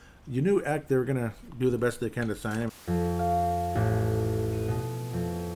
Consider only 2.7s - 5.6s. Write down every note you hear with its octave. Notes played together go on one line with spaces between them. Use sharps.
F2
F5
A1
D#7
B2
F2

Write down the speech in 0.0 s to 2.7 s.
You knew Act they were going to do the best they can to sign him,